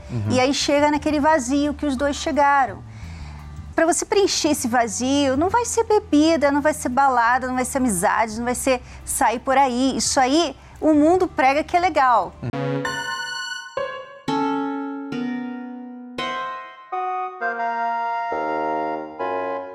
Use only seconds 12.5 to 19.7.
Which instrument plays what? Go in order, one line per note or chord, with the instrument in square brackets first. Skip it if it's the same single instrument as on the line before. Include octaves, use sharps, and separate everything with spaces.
[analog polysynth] C#3 [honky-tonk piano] B3
[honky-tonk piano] A#5 C6 A6 [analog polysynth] F#6
[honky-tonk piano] C5 C#5
[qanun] C#4 A4
B3 A#4
C5 D#5 E5 F#5
[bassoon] F#4 [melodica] D#6
[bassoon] A#3 [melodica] C5 F5
[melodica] F5 A#5
[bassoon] D#2
[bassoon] F#2 [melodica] F4 G#5 B5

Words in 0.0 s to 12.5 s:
Uhum. E aí chega naquele vazio que os dois chegaram para você preencher esse vazio, não vai ser bebida, não vai ser balada, não vai ser amizade, não vai ser sair por aí. Isso aí o mundo prega que é legal, uhum.